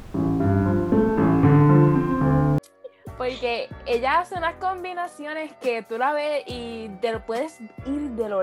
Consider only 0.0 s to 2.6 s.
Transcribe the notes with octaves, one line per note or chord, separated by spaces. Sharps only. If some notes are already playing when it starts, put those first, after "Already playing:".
A1
G2
F3
A3
A1
D3
F3
C4
D2